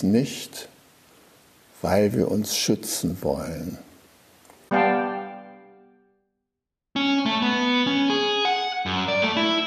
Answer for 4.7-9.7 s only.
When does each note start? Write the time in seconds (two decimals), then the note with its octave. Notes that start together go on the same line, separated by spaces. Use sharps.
4.71 G3 B3 D5 F5 G5 A5
6.96 C#4
7.26 A3
7.42 B3
7.86 C#4
8.10 G#4
8.45 F#5
8.86 F#2
9.08 D5
9.22 A3
9.37 E4